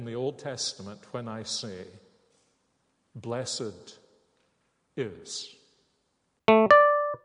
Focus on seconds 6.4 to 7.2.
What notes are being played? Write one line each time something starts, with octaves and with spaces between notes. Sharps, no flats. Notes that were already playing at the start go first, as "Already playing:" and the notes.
A3
D5